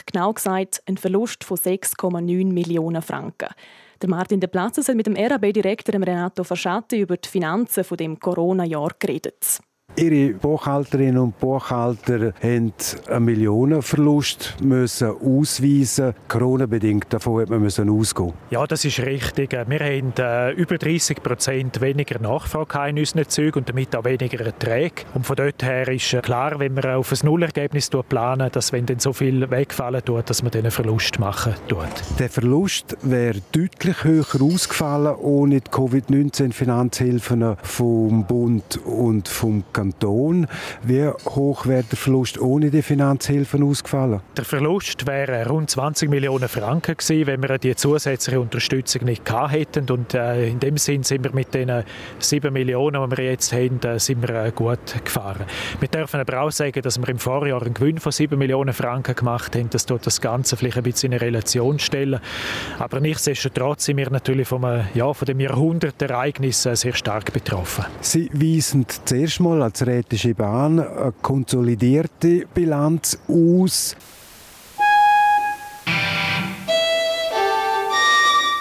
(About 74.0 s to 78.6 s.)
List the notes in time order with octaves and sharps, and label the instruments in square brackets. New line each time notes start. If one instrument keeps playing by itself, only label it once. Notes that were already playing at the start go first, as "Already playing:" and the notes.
[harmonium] G#5
[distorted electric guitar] E3 G3
[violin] E5
G4 A4
D6 A#6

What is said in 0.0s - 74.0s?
Genau gesagt ein Verlust von 6,9 Millionen Franken. Der Martin De Platz hat mit dem RHB-Direktor Renato Verschatti über die Finanzen von dem Corona-Jahr geredet. Ihre Buchhalterinnen und Buchhalter haben einen Millionenverlust müssen ausweisen Corona-bedingt. Davon hat man müssen ausgehen. Ja, das ist richtig. Wir haben äh, über 30 Prozent weniger Nachfrage in unseren Zügen und damit auch weniger Erträge. Und von dort her ist äh, klar, wenn man auf ein Nullergebnis planen, dass wenn dann so viel wegfallen tut, dass man einen Verlust machen tut. Der Verlust wäre deutlich höher ausgefallen ohne die Covid-19-Finanzhilfen vom Bund und vom Kanton. Wie hoch wäre der Verlust ohne die Finanzhilfen ausgefallen? Der Verlust wäre rund 20 Millionen Franken gewesen, wenn wir die zusätzliche Unterstützung nicht gehabt hätten. Und äh, in dem Sinn sind wir mit den 7 Millionen, die wir jetzt haben, äh, sind wir äh, gut gefahren. Wir dürfen aber auch sagen, dass wir im Vorjahr einen Gewinn von 7 Millionen Franken gemacht haben. Das tut das Ganze vielleicht ein bisschen in Relation stellen. Aber nichtsdestotrotz sind wir natürlich vom, ja, von dem Jahrhundertereignis sehr stark betroffen. Sie weisen zuerst mal als Rätische Bahn eine konsolidierte Bilanz aus.